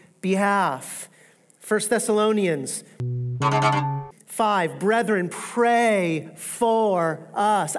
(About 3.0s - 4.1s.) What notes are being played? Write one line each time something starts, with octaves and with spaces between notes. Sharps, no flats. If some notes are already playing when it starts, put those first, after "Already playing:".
Already playing: B2
A2 C#3
G#2
G#2
G2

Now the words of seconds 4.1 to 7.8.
5, brethren, pray for us.